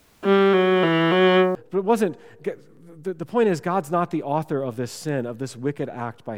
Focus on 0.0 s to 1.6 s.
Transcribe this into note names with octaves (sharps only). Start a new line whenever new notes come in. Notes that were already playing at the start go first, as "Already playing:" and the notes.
G3
F#3
E3
F#3